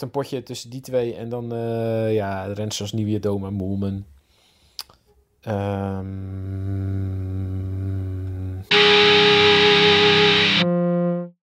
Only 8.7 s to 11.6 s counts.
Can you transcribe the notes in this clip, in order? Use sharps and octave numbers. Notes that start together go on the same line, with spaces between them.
G2 E3 G#4
F3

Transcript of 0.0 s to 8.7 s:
een potje tussen die twee. En dan, eh ja, renners als Nieuwe Doma, Moelman. Ehm